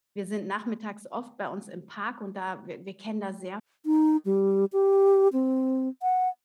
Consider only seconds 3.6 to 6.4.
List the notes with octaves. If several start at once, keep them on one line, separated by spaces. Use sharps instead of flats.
D#4
G3
G4
C4
F#5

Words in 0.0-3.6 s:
wir sind nachmittags oft bei uns im Park und da, wir, wir kennen da sehr